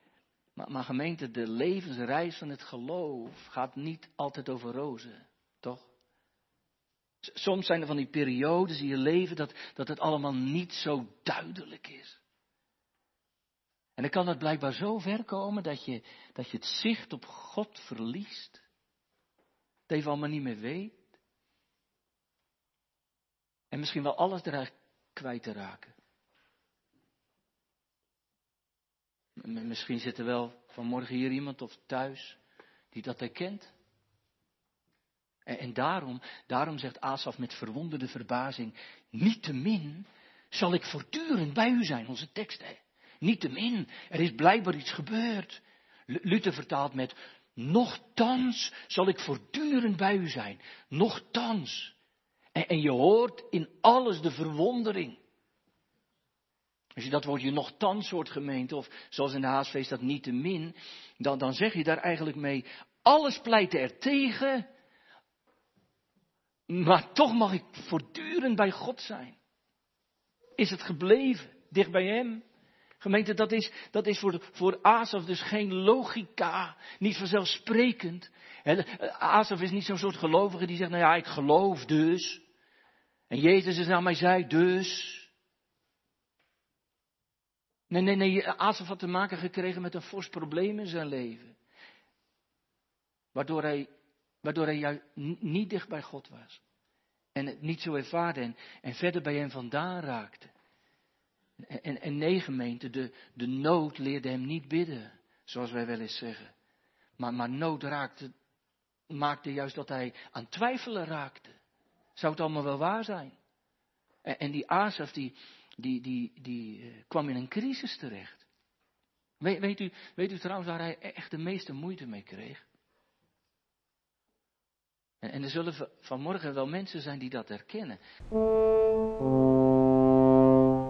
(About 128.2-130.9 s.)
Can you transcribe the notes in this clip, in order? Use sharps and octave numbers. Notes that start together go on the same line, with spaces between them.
A3
C3